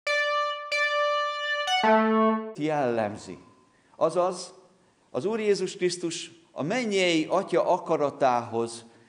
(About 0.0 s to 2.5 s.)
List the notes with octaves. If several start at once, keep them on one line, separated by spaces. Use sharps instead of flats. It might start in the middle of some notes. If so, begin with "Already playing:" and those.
D5
D5
F#5
A3